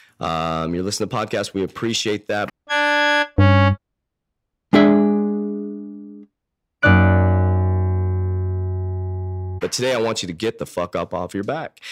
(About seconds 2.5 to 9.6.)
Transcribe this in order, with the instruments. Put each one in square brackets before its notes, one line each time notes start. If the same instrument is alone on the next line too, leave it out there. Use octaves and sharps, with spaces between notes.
[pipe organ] D4 G#6
[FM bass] G2 [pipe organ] C#4
[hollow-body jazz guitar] G#3 D4 G#4 E5
[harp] F#2 A#3 D#4 D5 F#6 D7